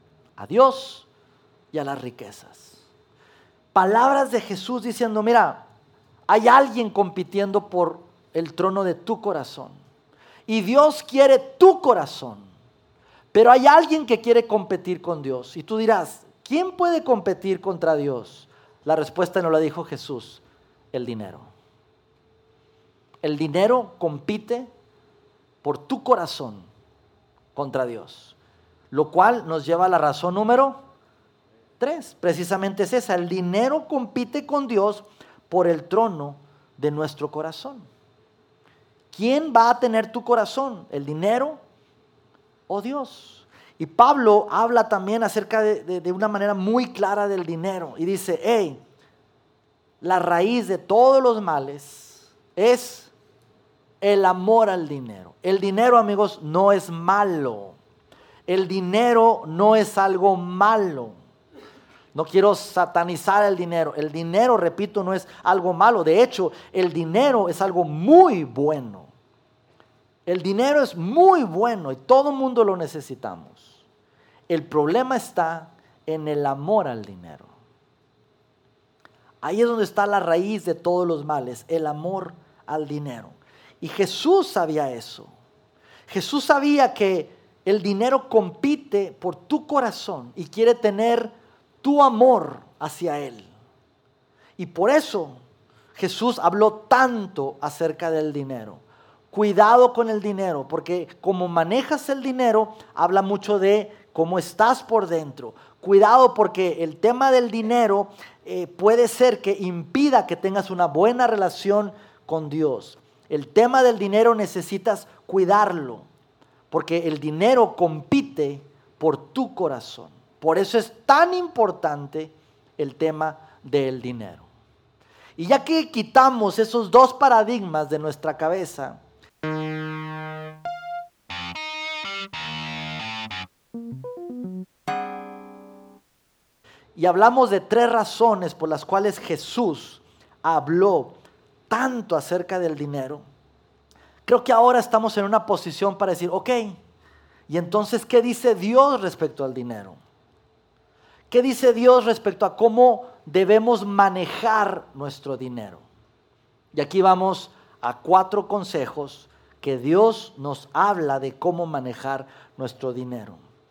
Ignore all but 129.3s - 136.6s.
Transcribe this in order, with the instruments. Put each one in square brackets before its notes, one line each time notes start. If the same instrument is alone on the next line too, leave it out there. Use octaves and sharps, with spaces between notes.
[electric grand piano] D#3
F5
[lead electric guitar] F2
D#4
G3
D#2
A2
F#2
[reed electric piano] A#3
C3
B4
F4
B3
F#3
[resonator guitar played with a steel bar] G3 C4 D4 G#4 F#5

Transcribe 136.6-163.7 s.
y hablamos de tres razones por las cuales Jesús habló tanto acerca del dinero, creo que ahora estamos en una posición para decir, ok, y entonces, ¿qué dice Dios respecto al dinero? ¿Qué dice Dios respecto a cómo debemos manejar nuestro dinero? Y aquí vamos a cuatro consejos que Dios nos habla de cómo manejar nuestro dinero.